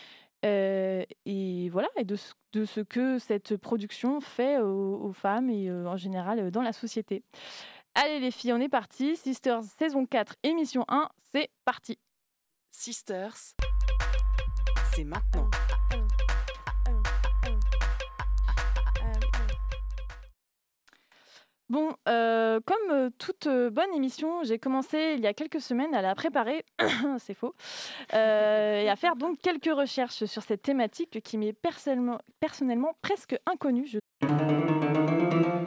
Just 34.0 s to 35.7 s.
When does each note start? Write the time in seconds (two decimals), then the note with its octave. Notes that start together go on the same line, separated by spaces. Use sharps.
34.22 C#3
34.29 D3
34.39 D#3
34.49 D3
34.58 E3
34.68 D#3
34.82 D3
34.95 D#3
35.08 E3
35.20 F3
35.31 E3
35.43 F3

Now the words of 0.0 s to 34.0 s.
Euh, et voilà, et de ce, que cette production fait aux, aux femmes et euh, en général euh, dans la société. Allez les filles, on est parti. Sisters saison 4, émission 1, c'est parti. Sisters, c'est maintenant. Bon, euh, comme euh, toute euh, bonne émission, j'ai commencé il y a quelques semaines à la préparer, c'est faux, et à faire donc quelques recherches sur cette thématique qui m'est personnellement, presque inconnue, je